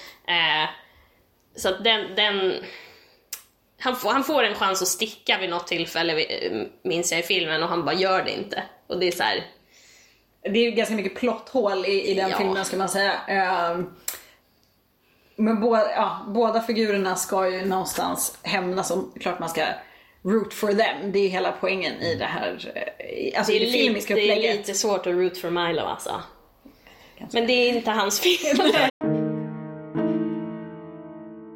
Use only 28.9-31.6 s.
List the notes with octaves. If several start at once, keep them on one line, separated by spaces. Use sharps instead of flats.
D#3 A3 D#4
E3 A3 D#4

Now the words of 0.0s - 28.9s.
Eh, så att den, den han, får, han får en chans att sticka vid något tillfälle, eh, minns jag i filmen, och han bara gör det inte. Och det är så här, Det är ganska mycket plotthål i, i den Ja. filmen ska man säga. Ehm, Men båda, ja, båda figurerna ska ju någonstans hämnas och klart man ska root for them. Det är hela poängen i det här, eh, alltså Det i är, det filmiska lite, det är upplägget. lite svårt att root for Milo alltså. Men det är inte hans fel.